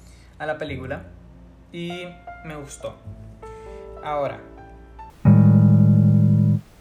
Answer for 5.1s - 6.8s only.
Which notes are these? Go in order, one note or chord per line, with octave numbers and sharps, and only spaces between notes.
A2 D#3 G3 G#3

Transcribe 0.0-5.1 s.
a la película. Y me gustó. Ahora,